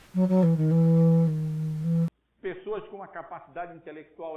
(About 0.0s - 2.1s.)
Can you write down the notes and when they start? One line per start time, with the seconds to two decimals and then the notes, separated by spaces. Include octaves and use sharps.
0.14 F#3
0.28 F#3
0.43 E3
0.57 D#3
0.71 E3
1.27 D#3
1.84 E3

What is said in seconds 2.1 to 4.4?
pessoas com uma capacidade intelectual